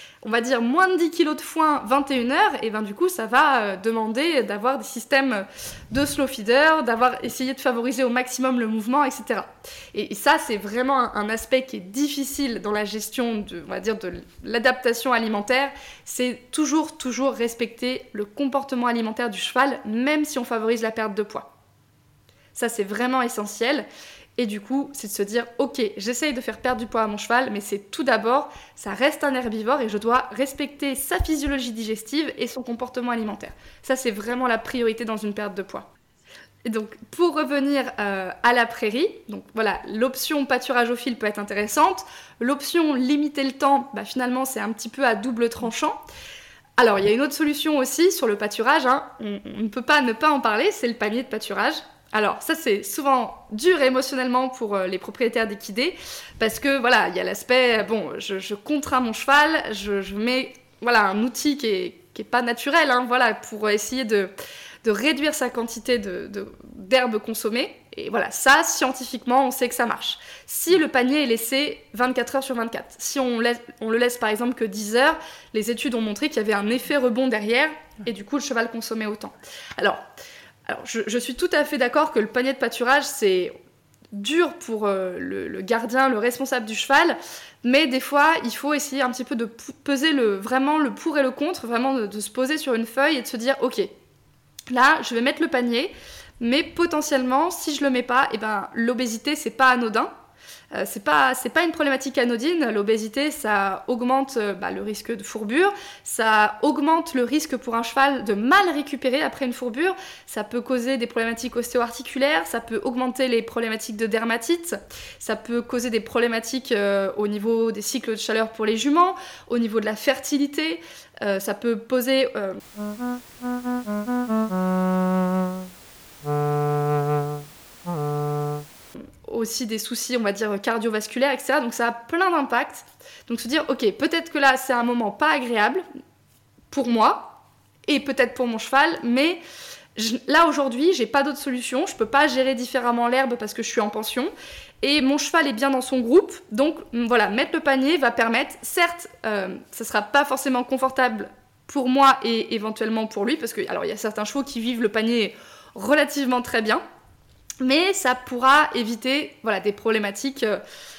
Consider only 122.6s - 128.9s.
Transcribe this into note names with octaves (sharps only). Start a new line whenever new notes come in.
G#3
B3
B3
B3
G#3
B3
A3
F#3
D3
F3
D3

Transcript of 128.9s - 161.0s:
aussi des soucis, on va dire, cardiovasculaires, etc. Donc ça a plein d'impacts. Donc se dire, ok, peut-être que là c'est un moment pas agréable, pour moi et peut-être pour mon cheval, mais là aujourd'hui, j'ai pas d'autre solution. Je peux pas gérer différemment l'herbe parce que je suis en pension et mon cheval est bien dans son groupe. Donc voilà, mettre le panier va permettre, certes, euh, ça sera pas forcément confortable pour moi et éventuellement pour lui parce que alors il y a certains chevaux qui vivent le panier relativement très bien, mais ça pourra éviter voilà des problématiques euh,